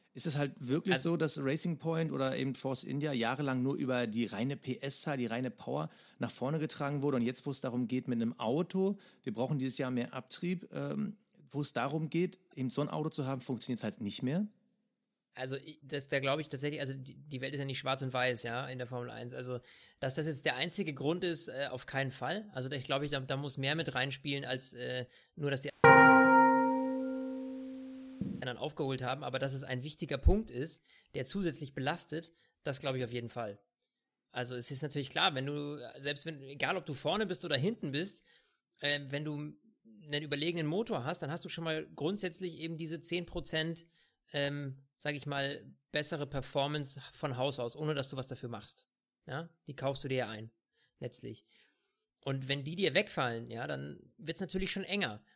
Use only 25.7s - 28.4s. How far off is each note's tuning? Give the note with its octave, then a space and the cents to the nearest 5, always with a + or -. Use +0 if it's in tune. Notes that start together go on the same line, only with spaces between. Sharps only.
C4 +5 A#4 +0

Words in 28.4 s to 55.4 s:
anderen aufgeholt haben. Aber dass es ein wichtiger Punkt ist, der zusätzlich belastet, das glaube ich auf jeden Fall. Also, es ist natürlich klar, wenn du, selbst wenn, egal ob du vorne bist oder hinten bist, äh, wenn du einen überlegenen Motor hast, dann hast du schon mal grundsätzlich eben diese 10% ähm, sage ich mal, bessere Performance von Haus aus, ohne dass du was dafür machst. Ja, die kaufst du dir ja ein, letztlich. Und wenn die dir wegfallen, ja, dann wird's natürlich schon enger.